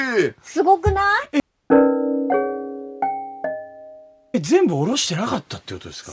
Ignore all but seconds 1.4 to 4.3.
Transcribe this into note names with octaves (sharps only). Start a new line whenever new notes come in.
C#4 D#4 A#4 B4 D5 D#5
G#4 C#5 F#5
G5
D#5